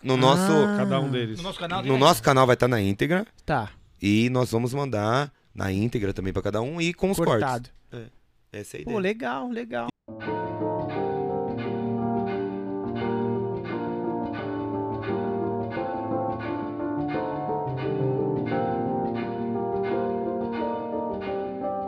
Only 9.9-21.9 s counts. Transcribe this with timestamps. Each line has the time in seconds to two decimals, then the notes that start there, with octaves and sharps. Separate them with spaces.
10.08 A2
10.26 F3 A3 D#4 A4
10.43 A2
10.60 F3 A3 D#4 A4
10.77 D3
10.95 G3 C4 G4 A#4
11.12 D3
11.29 G3 C4 G4 A#4
11.46 A#2
11.63 G3 A#3
11.80 A#2
11.98 G3 A#3
12.15 G3
12.32 D4 G4
12.49 G3
12.66 D4 G4
12.83 A#2
13.01 G3 A#3
13.18 A#2
13.35 G3 A#3
13.52 F3
13.70 A#3 D4 F4
13.87 F3
14.04 A#3 D4 F4
14.21 A2
14.38 A3 D4 G4
14.56 A2
14.73 A3 D4 G4
14.90 A2
15.07 G3 A#3 F4
15.24 A2
15.42 G3 A#3 F4
15.59 A2
15.76 A3 C4 F4 C5
15.93 A2
16.11 A3 C4 F4 C5
16.28 A3
16.45 D4 F4
16.62 A3
16.79 D4 F4
16.97 D3
17.14 A3 D#4 A4 C5
17.31 D3
17.48 A3 D#4 A4 C5
17.65 C3
17.82 D#3 G3 D4 A4
17.99 C3
18.17 D#3 G3 D4 A4
18.34 A#2
18.51 F3 C4 G4 A#4
18.69 A#2
18.86 F3 C4 G4 A#4
19.03 A#2
19.21 G3 A#3
19.38 A#2
19.54 G3 A#3
19.72 G3
19.89 A#3 F4 C5
20.06 G3
20.23 A#3 F4 C5
20.41 A#3
20.57 D#4 A4 D5
20.75 A#3
20.92 D#4 A4 D5
21.09 G3
21.26 C4 G4 D5
21.44 G3
21.61 C4 G4 D5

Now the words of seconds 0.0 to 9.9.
No nosso, Ah, Cada um deles. No nosso canal. no nosso canal vai estar na íntegra. Tá, E nós vamos mandar na íntegra também pra cada um e com os cortado. cortes. Essa é a Pô, ideia. legal, legal.